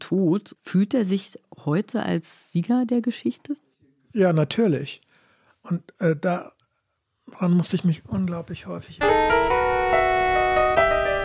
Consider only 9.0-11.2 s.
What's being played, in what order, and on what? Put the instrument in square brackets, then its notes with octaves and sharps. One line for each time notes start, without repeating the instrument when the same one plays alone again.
[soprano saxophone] D4 [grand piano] G#4
[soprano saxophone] D#4 [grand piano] A4
[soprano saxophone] E4 [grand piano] A#4
[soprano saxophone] F#4 [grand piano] B4
[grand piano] E5
D#5
D#5
[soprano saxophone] G4 [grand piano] E5
[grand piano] D#5
D5